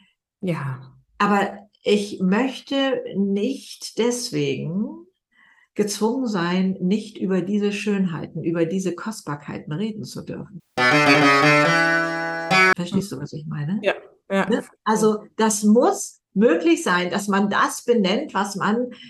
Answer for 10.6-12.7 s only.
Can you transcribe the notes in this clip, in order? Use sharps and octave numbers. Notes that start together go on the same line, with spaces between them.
B2
D3
C#3
D3
C#3
D3
E3
F#3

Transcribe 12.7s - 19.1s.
Verstehst du, was ich meine? Ja. ja. Ne? Also das muss möglich sein, dass man das benennt, was man